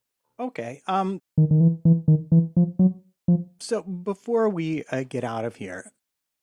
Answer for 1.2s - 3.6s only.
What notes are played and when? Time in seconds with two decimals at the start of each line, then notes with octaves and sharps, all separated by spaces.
1.38 D#3
1.51 D#3
1.60 E3
1.85 E3
2.08 D#3
2.32 E3
2.57 F3
2.79 F#3
3.28 F3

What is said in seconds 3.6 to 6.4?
So before we uh, get out of here,